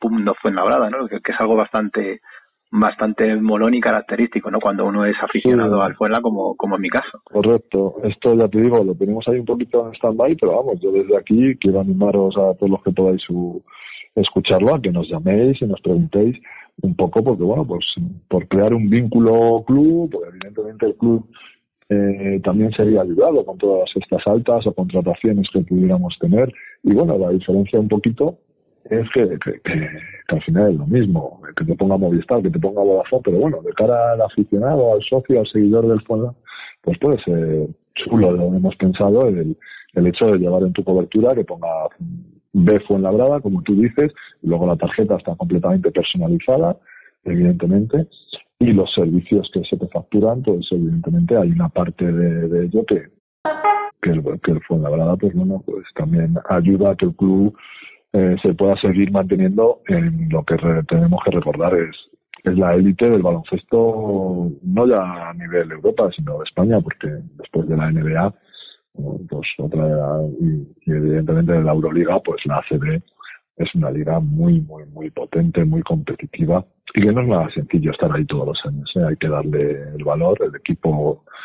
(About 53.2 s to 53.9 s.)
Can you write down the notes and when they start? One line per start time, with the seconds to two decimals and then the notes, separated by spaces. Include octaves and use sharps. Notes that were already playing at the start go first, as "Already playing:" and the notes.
53.45 D#4
53.64 G#4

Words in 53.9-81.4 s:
el, que el Fuenlabrada, pues bueno, pues también ayuda a que el club eh, se pueda seguir manteniendo en lo que tenemos que recordar es, es la élite del baloncesto, no ya a nivel Europa, sino de España, porque después de la NBA, pues otra, y, y evidentemente de la Euroliga, pues la ACB es una liga muy, muy, muy potente, muy competitiva y que no es nada sencillo estar ahí todos los años. ¿eh? Hay que darle el valor. El equipo